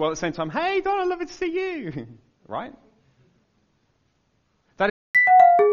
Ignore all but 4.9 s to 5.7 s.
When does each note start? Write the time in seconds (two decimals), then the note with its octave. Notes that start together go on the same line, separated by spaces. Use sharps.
5.15 B6
5.27 F#5
5.40 F5
5.59 G#4